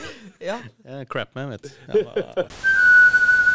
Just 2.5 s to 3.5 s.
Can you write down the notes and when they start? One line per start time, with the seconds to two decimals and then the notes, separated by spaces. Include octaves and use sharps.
2.64 G6
2.75 F#6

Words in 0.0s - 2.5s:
ja, Ja, crap man vet du.